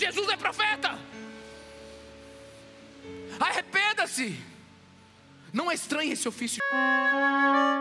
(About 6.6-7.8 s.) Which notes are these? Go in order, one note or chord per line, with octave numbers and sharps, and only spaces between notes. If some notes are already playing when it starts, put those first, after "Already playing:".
Already playing: C#5
C4
C#4
D5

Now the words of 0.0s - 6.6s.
Jesus é profeta. Arrependa-se. Não estranhe esse ofício